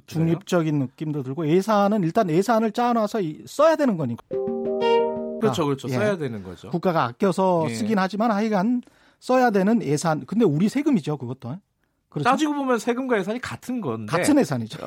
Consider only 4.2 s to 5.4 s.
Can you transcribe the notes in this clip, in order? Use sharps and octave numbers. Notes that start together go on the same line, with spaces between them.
G4 C5
A#3
G4 D#5
A#3 A#4
G4 D#5
A#3